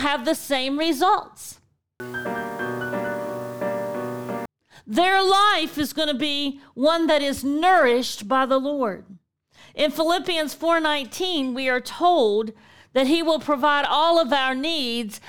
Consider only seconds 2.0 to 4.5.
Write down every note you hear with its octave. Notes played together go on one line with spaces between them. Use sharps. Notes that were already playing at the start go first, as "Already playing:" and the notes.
Already playing: B2 F#6
G6
G3 A#3 D4
G6
B2 G6
F#6
G3 A#3 D4
F#6
B2
G3 A#3 D4
B2
G3 A#3 D4